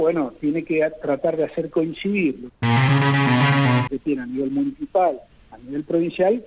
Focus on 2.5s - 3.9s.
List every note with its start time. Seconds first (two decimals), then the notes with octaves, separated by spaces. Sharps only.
2.63 A#2
2.76 C3
2.89 C#3
3.01 C#3
3.14 C#3
3.27 B2
3.40 C#3
3.52 C#3
3.65 B2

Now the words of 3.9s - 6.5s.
que tiene a nivel municipal, a nivel provincial,